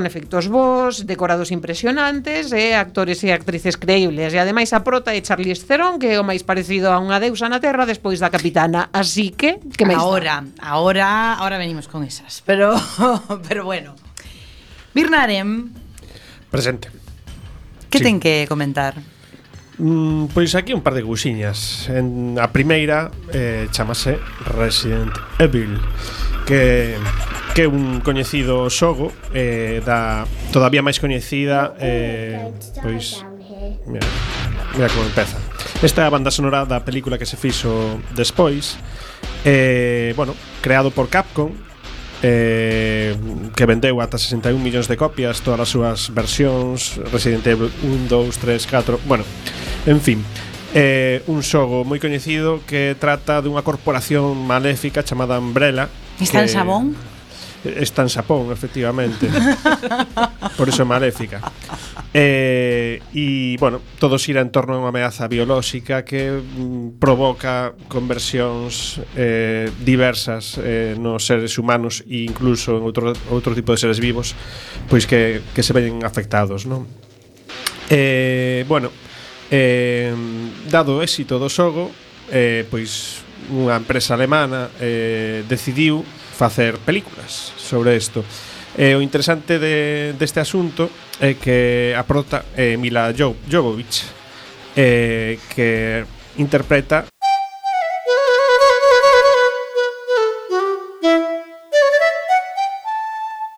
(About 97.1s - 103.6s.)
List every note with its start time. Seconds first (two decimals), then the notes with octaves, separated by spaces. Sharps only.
97.22 G5
97.64 G5
97.73 F#5
97.82 E5
97.91 F#5
98.06 B4
98.17 C#5
98.28 B4
98.39 C#5
98.49 B4
98.60 C#5
98.70 B4
98.81 C#5
98.91 B4
99.02 C#5
99.13 B4
99.23 C#5
99.34 B4
99.75 B4
100.08 B4
100.17 A4
100.49 F#4
100.60 G4
101.02 E4
101.73 D5
101.82 C#5
101.91 D5
102.00 E5
102.29 F#5
102.56 G5
102.85 A5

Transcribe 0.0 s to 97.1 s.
efectos vos, decorados impresionantes, e actores e actrices creíbles. E ademais a prota é Charlize Theron, que é o máis parecido a unha deusa na Terra despois da Capitana. Así que, que máis Ahora, da? ahora, ahora venimos con esas. Pero, pero bueno. Birnarem. Presente. Que sí. ten que comentar? Mm, pois aquí un par de cousiñas. en, A primeira eh, chamase Resident Evil Que que é un coñecido xogo eh, da todavía máis coñecida eh, pois mira, mira como empeza esta é a banda sonora da película que se fixo despois eh, bueno, creado por Capcom eh, que vendeu ata 61 millóns de copias todas as súas versións Resident Evil 1, 2, 3, 4 bueno, en fin eh, un xogo moi coñecido que trata dunha corporación maléfica chamada Umbrella Está que, en Sabón? Están sapón, efectivamente. Por eso maléfica. Eh, y bueno, todo xira en torno a unha ameaza biolóxica que mm, provoca conversións eh, diversas eh, nos seres humanos e incluso en outro, outro tipo de seres vivos pois que, que se ven afectados, non? Eh, bueno, eh, dado o éxito do xogo, eh, pois unha empresa alemana eh, decidiu facer películas sobre isto. E o interesante de, deste asunto é que a prota é Mila jo Jovovich, eh, que interpreta